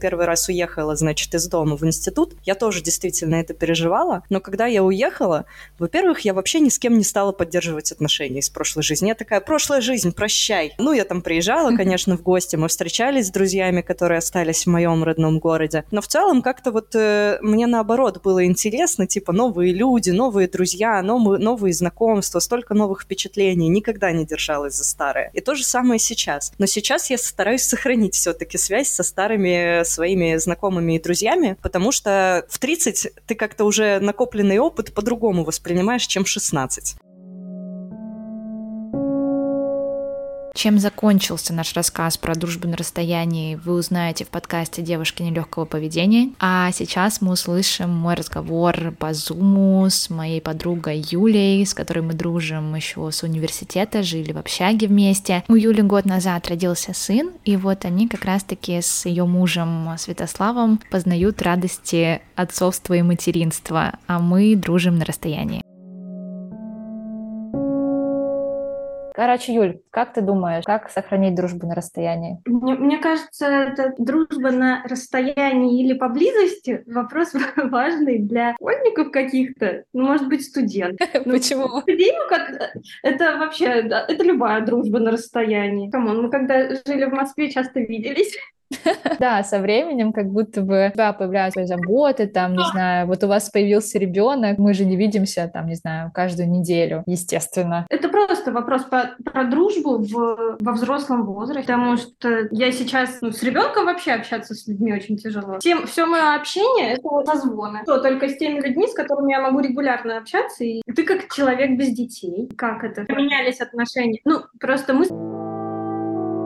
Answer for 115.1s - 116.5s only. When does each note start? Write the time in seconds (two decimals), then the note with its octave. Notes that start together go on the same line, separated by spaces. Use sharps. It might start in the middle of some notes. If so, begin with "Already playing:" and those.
Already playing: A2 E3
115.30 G4
116.13 F#4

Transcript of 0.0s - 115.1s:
первый раз уехала, значит, из дома в институт. Я тоже действительно это переживала. Но когда я уехала, во-первых, я вообще ни с кем не стала поддерживать отношения из прошлой жизни. Я такая, прошлая жизнь, прощай. Ну, я там приезжала, конечно, в гости, мы встречались с друзьями, которые остались в моем родном городе. Но в целом как-то вот э, мне наоборот было интересно, типа, ну, новые люди, новые друзья, новые, новые знакомства, столько новых впечатлений. Никогда не держалась за старое. И то же самое сейчас. Но сейчас я стараюсь сохранить все-таки связь со старыми своими знакомыми и друзьями, потому что в 30 ты как-то уже накопленный опыт по-другому воспринимаешь, чем в 16. Чем закончился наш рассказ про дружбу на расстоянии, вы узнаете в подкасте «Девушки нелегкого поведения». А сейчас мы услышим мой разговор по Зуму с моей подругой Юлей, с которой мы дружим еще с университета, жили в общаге вместе. У Юли год назад родился сын, и вот они как раз-таки с ее мужем Святославом познают радости отцовства и материнства, а мы дружим на расстоянии. Короче, Юль, как ты думаешь, как сохранить дружбу на расстоянии? Мне, мне кажется, это дружба на расстоянии или поблизости вопрос важный для школьников каких-то, ну, может быть, студент. Ну, Почему? Академик это вообще, это любая дружба на расстоянии. Come on, мы когда жили в Москве, часто виделись. Да, со временем как будто бы у тебя появляются заботы, там, не знаю, вот у вас появился ребенок, мы же не видимся, там, не знаю, каждую неделю, естественно. Это просто вопрос про, про дружбу в, во взрослом возрасте, потому что я сейчас ну, с ребенком вообще общаться с людьми очень тяжело. Всем, все мое общение— это созвоны. То только с теми людьми, с которыми я могу регулярно общаться, и ты как человек без детей. Как это? Поменялись отношения. Ну, просто мы с